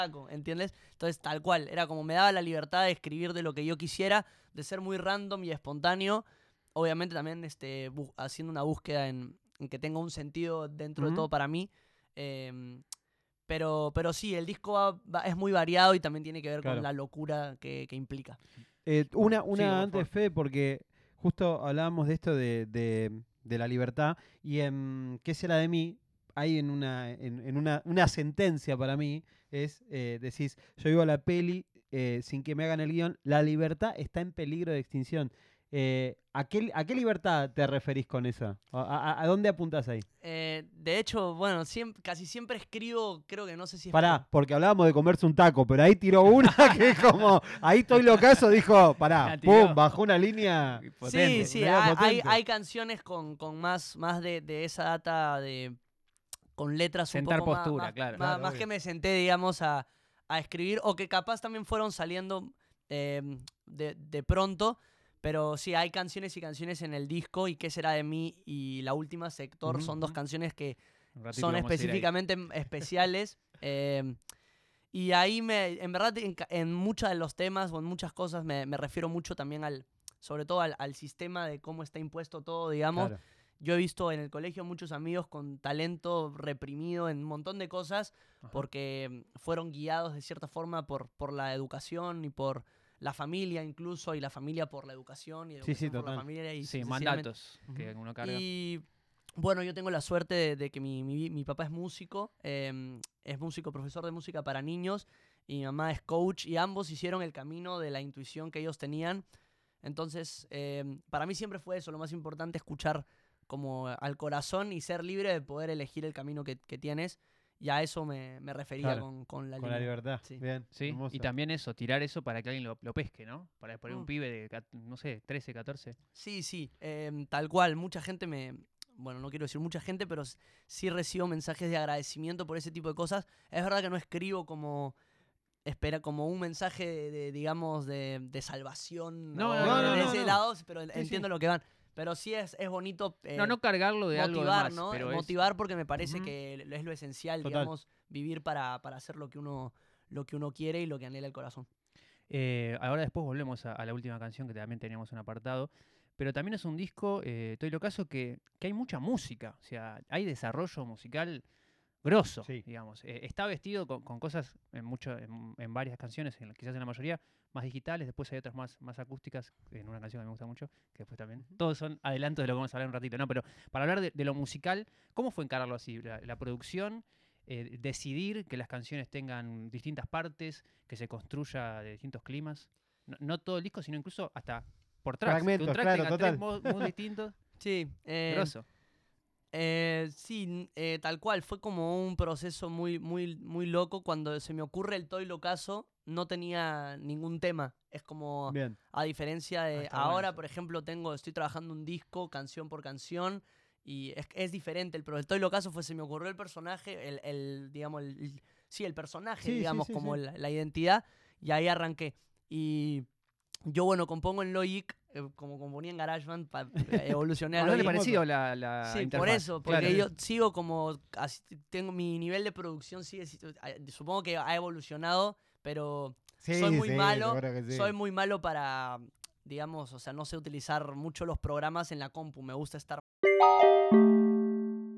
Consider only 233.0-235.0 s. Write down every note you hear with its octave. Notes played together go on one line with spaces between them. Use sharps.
G4 D5 C7
F#5 G#5 A#5 D#6
G4 D#5 F5
A3 G4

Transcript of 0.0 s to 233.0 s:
un taco, ¿entiendes? Entonces, tal cual, era como me daba la libertad de escribir de lo que yo quisiera, de ser muy random y espontáneo. Obviamente también este, haciendo una búsqueda en, en que tenga un sentido dentro de todo para mí. Em, pero, pero sí, el disco va- va- es muy variado y también tiene que ver Claro. con la locura que, que implica. Eh, una una Sí, por antes, favor. Fede, porque justo hablábamos de esto de, de- de la libertad y en ¿Qué será de mí? Hay en una, en, en una, una sentencia para mí, es, eh, decís, yo a la peli eh, sin que me hagan el guion, la libertad está en peligro de extinción. Eh, ¿a, qué, ¿A qué libertad te referís con eso? ¿A, a- a dónde apuntás ahí? Eh, de hecho, bueno, casi siempre escribo, creo que no sé si es Pará, porque hablábamos de comerse un taco, pero ahí tiró una que es como, ahí estoy locazo, dijo, pará, pum, bajó una línea. Potente. Sí, sí, hay, hay- potente. hay canciones con, con más, más de, de esa data de con letras Sentar un poco más- postura, más, claro. más- Claro, más obvio. que me senté, digamos, a, a escribir o que capaz también fueron saliendo eh, de, de pronto. Pero sí, hay canciones y canciones en el disco y qué será de mí y la última sector son dos canciones que son específicamente especiales. eh, y ahí me, en verdad, en, en muchos de los temas o en muchas cosas me, me refiero mucho también al, sobre todo al, al sistema de cómo está impuesto todo, digamos. Claro. Yo he visto en el colegio muchos amigos con talento reprimido en un montón de cosas Ajá. porque fueron guiados de cierta forma por, por la educación y por la familia incluso, y la familia por la educación y Sí, educación sí, por total. la familia. Y Sí, mandatos que uno carga. Y bueno, yo tengo la suerte de, de que mi, mi- mi papá es músico, eh, es músico, profesor de música para niños, y mi mamá es coach, y ambos hicieron el camino de la intuición que ellos tenían. Entonces, eh, para mí siempre fue eso, lo más importante, escuchar como al corazón y ser libre de poder elegir el camino que, que tienes. Y a eso me, me refería Claro, con, con la Con la libertad. Sí. Bien. Sí, hermoso. y también eso, tirar eso para que alguien lo, lo pesque, ¿no? Para poner un Mm. pibe de, no sé, 13, 14. Sí, sí, em, tal cual. Mucha gente me. Bueno, no quiero decir mucha gente, pero sí recibo mensajes de agradecimiento por ese tipo de cosas. Es verdad que no escribo como. Espera, como un mensaje de, de, digamos, de, de salvación. No, o no, no, de no, ese no. lado, pero sí. entiendo lo que van. Pero sí es, es bonito. eh, no, no cargarlo de algo motivar, más, ¿no? pero es- motivar porque me parece que es lo esencial, Total. digamos, vivir para, para hacer lo que uno lo que uno quiere y lo que anhela el corazón. Eh, ahora después volvemos a, a la última canción que también teníamos un apartado. Pero también es un disco, eh, Estoy Locaso, que, que hay mucha música. O sea, hay desarrollo musical grosso, Sí. digamos. Eh, está vestido con, con cosas en, mucho, en, en varias canciones, en, quizás en la mayoría más digitales. Después hay otras más, más acústicas, en una canción que me gusta mucho, que después también. Todos son adelantos de lo que vamos a hablar un ratito, ¿no? Pero para hablar de, de lo musical, ¿cómo fue encararlo así? La, la producción, eh, decidir que las canciones tengan distintas partes, que se construya de distintos climas. No, no todo el disco, sino incluso hasta por tracks. Fragmentos, que un track claro, tenga total. tres modos muy distintos. Sí, eh, Grosso. Eh, sí, eh, tal cual. Fue como un proceso muy, muy, muy loco. Cuando se me ocurre el Toy Locaso, no tenía ningún tema. Es como, Bien. a diferencia Ah, de ahora, por ejemplo, tengo, estoy trabajando un disco, canción por canción. Y es, es diferente. El, pero el Toy Locaso fue, se me ocurrió el personaje, el, el, digamos, el, el- sí, el personaje, Sí, digamos, sí, como. La, la identidad. Y ahí arranqué. Y yo, bueno, compongo en Logic, como componía en GarageBand, pa- evolucioné a Bastante Logic. parecido la, la Sí, por eso, porque Claro. yo sigo como, tengo mi nivel de producción sigue, si- eh, supongo que ha evolucionado, pero Sí, soy muy sí, malo, sí. soy muy malo para, digamos, o sea, no sé utilizar mucho los programas en la compu, me gusta estar